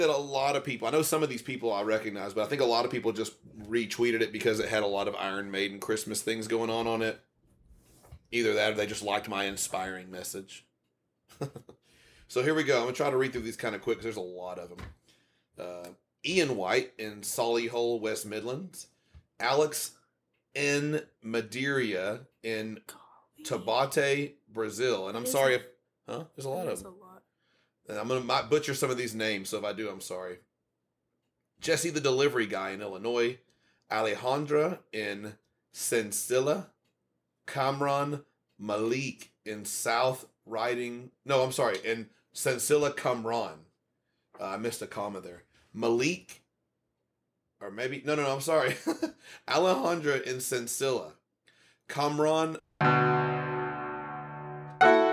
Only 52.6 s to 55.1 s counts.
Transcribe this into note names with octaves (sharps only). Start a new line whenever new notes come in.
D2 B2
E4 F#4 A4 F#5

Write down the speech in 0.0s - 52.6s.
that a lot of people, I know some of these people I recognize, but I think a lot of people just retweeted it because it had a lot of Iron Maiden Christmas things going on on it. Either that or they just liked my inspiring message. so here we go. I'm going to try to read through these kind of quick because there's a lot of them. Uh, Ian White in Solihull, West Midlands. Alex N. Madeira in Tabate, Brazil. And I'm There's sorry if. Huh? There's a lot of them. a lot. And I'm gonna butcher some of these names, so if I do, I'm sorry. Jesse the delivery guy in Illinois, Alejandra in Sensilla, Kamran Malik in South Riding. No, I'm sorry, in Sensilla, Kamran. Uh, I missed a comma there. Malik, or maybe no, no, no. I'm sorry. Alejandra in Sensilla, Kamran